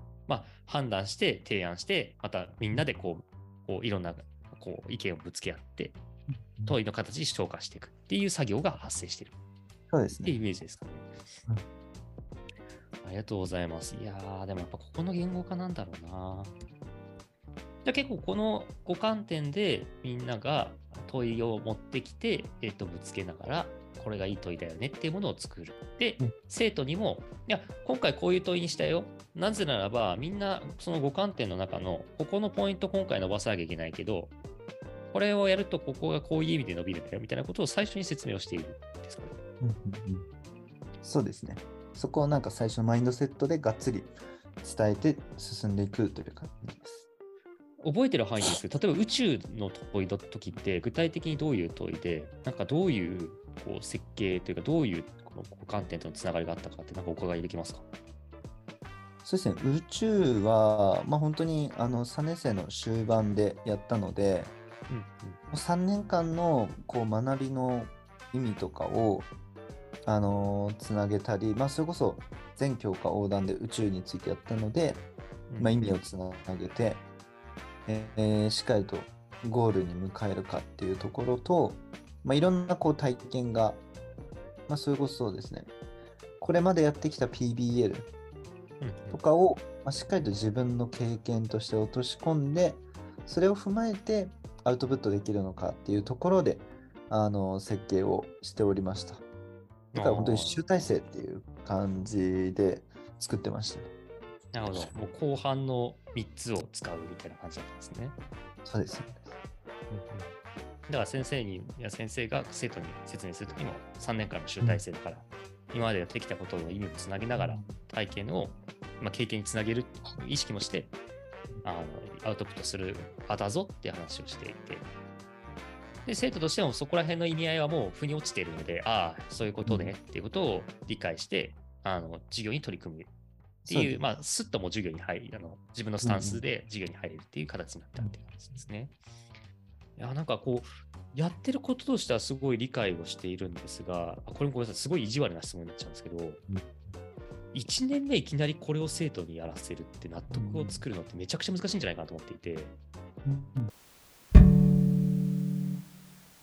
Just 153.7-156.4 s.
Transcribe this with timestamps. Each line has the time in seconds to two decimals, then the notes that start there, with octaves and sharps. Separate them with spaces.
154.35 D3 F#3